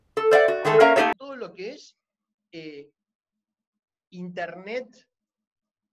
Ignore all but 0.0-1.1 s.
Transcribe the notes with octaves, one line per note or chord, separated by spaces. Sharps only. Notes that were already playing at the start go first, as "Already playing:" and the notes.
A4
C5 D5 E5 F#5
F#4
D#3 G#3 A3 A4
A#3 C#4 A#4 E5 F5 A#5
A3 A#3 D#4 G4 A4 C#5